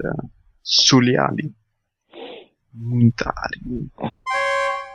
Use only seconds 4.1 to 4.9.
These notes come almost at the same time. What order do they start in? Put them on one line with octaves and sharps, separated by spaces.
C6 G5 C#5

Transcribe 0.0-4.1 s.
Eh, Soliani. Montari.